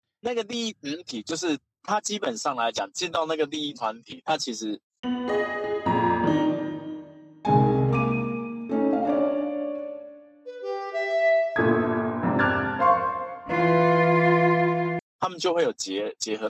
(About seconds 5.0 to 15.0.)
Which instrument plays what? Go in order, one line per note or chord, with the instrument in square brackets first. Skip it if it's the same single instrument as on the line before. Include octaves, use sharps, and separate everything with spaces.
[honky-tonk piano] B3 F#7
G#4 D#5
G#4
F2 A#2 A#5
D#3 D4 D#4
[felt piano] C2 D#3 G#3 G#5
A#3 D6 D#7
A3 C#4 D#4
F5
D4 C#5 D5
[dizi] B4
G4
E5
[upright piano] G1 A#2 A4 D#6 G#6
F2 G#2 C3 D4
A5 D6 F6 F#6 G#6 A6
C5 F5 C6 C#6
[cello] E3 F4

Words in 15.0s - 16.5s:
他们就会有结结合。